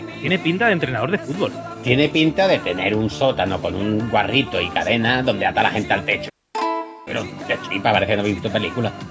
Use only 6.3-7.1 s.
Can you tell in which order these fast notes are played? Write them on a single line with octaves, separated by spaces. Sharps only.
A4 F4 E4